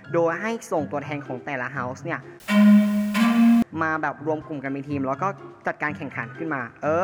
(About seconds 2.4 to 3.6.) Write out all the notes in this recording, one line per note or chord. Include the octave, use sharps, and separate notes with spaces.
G#3
G#3
A#3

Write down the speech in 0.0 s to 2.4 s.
โดยให้ส่งตัวแทนของแต่ละ house เนี่ย